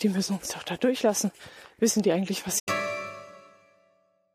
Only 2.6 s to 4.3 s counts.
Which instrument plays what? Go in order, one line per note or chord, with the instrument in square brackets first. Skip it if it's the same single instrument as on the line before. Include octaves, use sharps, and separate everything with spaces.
[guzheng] C#5 D5 E5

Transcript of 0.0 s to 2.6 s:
die müssen uns doch da durchlassen. Wissen die eigentlich, was